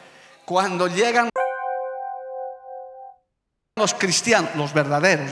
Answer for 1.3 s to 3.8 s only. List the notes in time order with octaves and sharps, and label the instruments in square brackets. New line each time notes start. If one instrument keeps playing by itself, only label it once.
[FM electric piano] C5 F#5 G5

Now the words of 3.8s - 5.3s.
los cristianos, los verdaderos,